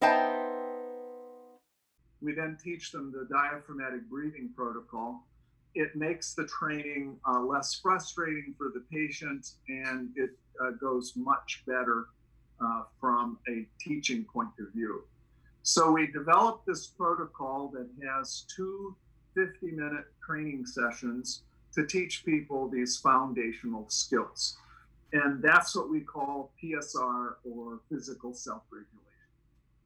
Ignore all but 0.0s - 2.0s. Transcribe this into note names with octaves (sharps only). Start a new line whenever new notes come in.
B3 D#4 C5 E5 G5 A5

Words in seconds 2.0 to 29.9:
we then teach them the diaphragmatic breathing protocol. It makes the training uh, less frustrating for the patient and it uh, goes much better uh, from a teaching point of view. So we developed this protocol that has two 50 minute training sessions to teach people these foundational skills. And that's what we call PSR or physical self regulation.